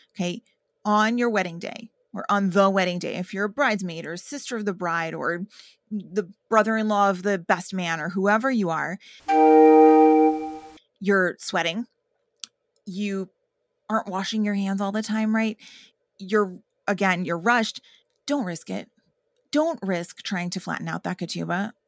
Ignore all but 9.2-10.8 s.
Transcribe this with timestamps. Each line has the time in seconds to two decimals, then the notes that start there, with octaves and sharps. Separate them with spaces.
9.28 D#4 A#4 G5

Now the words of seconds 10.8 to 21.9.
you're sweating. You aren't washing your hands all the time, right? You're, again, you're rushed. Don't risk it. Don't risk trying to flatten out that ketubah